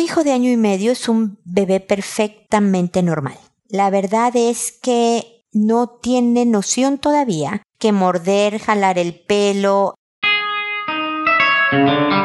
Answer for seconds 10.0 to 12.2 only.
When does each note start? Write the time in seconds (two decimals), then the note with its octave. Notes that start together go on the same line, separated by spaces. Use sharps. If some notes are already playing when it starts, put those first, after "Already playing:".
10.24 G#4
10.88 D#4
11.27 E5
11.40 C#5
11.72 C#3
11.88 D3
12.11 G3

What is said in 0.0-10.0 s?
hijo de año y medio es un bebé perfectamente normal. La verdad es que no tiene noción todavía que morder, jalar el pelo,